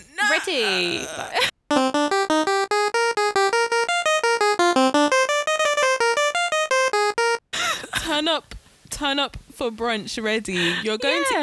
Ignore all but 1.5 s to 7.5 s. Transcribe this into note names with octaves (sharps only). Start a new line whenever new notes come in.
D4
C4
D4
G4
D#4
G4
G#4
A#4
G#4
G4
A#4
A#4
F5
D#5
A#4
G#4
F4
C4
D4
C5
D5
D#5
D#5
D5
D5
C5
A#4
D5
F5
D#5
C5
G#4
A#4